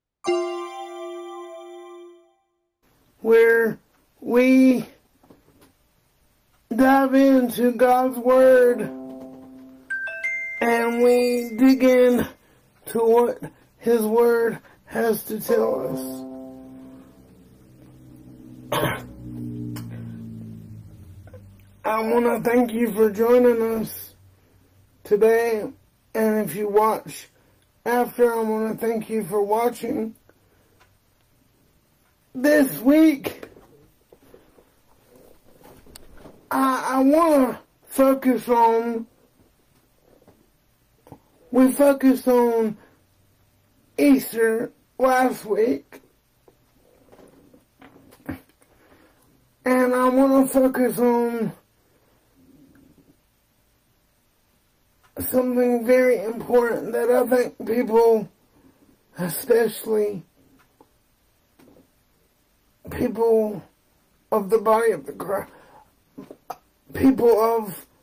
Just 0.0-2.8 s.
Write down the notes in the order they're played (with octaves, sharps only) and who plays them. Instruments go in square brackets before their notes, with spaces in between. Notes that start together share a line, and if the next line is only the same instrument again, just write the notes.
[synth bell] F4 E5 G5 C6 D6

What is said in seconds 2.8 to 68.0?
where we dive into God's Word and we dig in to what His Word has to tell us. I want to thank you for joining us today. And if you watch after, I want to thank you for watching. This week, I, I want to focus on, we focused on Easter last week. And I want to focus on something very important that I think people, especially people of the body of the Christ, people of